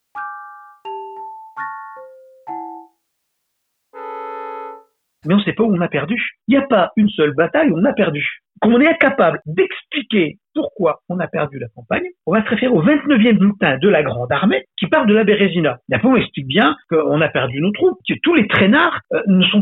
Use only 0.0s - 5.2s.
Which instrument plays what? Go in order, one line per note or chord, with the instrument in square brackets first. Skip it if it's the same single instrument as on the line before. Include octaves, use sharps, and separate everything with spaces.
[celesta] G#5 D6 F6 G6
G4 A5 F7
A5
A5 C#6 F6 F#6 A6 A#6
C5
E4 F#5 G#5 A5
[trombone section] C#4 G#4 A4 B4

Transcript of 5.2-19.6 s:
Mais on ne sait pas où on a perdu. Il n'y a pas une seule bataille où on a perdu. Qu'on est incapable d'expliquer pourquoi on a perdu la campagne, on va se référer au 29e bulletin de la Grande Armée qui parle de la Bérésina. Napoléon explique bien qu'on a perdu nos troupes, que tous les traînards euh, ne sont